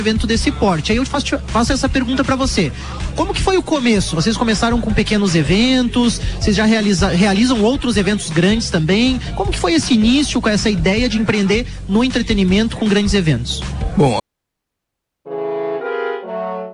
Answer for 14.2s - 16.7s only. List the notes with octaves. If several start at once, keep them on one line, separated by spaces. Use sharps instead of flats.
A2 C#3 E3 G#4
C4 F4 G4 G#4 A#4 B4
F#3 A3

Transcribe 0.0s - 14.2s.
evento desse porte. Aí eu faço, faço essa pergunta para você. Como que foi o começo? Vocês começaram com pequenos eventos? Vocês já realiza, realizam outros eventos grandes também? Como que foi esse início com essa ideia de empreender no entretenimento com grandes eventos? Bom,